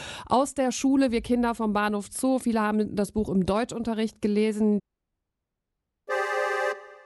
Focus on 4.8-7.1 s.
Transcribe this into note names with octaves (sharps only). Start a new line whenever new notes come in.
G4 G#4 C5 D5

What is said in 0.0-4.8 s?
aus der Schule. Wir Kinder vom Bahnhof Zoo. Viele haben das Buch im Deutschunterricht gelesen.